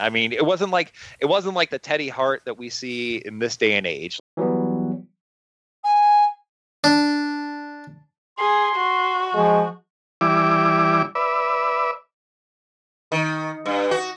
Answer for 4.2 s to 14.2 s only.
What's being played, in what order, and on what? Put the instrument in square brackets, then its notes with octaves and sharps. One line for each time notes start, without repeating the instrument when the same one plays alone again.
[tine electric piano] E3 F#3 G3 B3
[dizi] G#5
[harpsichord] D4
[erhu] G#4 [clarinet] C6
[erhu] F#4
[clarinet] F3 [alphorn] G#3
[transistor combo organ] E3 G3 E4 D5 D6
B4 D5 E5
[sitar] D#3
G2
F#4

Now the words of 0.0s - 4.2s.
I mean, it wasn't like it wasn't like the Teddy Hart that we see in this day and age.